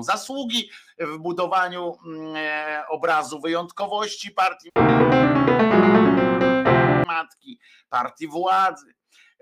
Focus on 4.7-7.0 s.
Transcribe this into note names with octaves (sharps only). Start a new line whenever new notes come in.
D2 C3 D#3 A#3
A#3
B3
C4
D4
C#4
B3
A3
C2 A#2 F#3 G#3
G#3
A3
C#4
C4
C4
D2 C3 F3 C4
D4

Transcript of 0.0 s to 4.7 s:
Zasługi w budowaniu mm, e, obrazu wyjątkowości partii